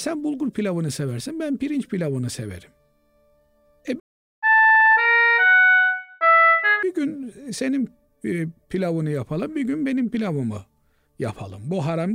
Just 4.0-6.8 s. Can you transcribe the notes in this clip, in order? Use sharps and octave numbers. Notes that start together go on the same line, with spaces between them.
A5
A#4
F#5
E5
G#4